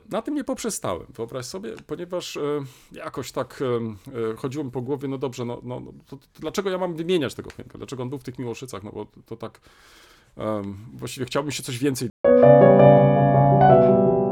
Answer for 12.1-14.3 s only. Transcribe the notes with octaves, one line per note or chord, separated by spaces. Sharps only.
B3 C#5
C#3 D5
G3 C#5
C#3 D5
C#3
C#3
C#3
G3
F#5
B2 E5
G3
G3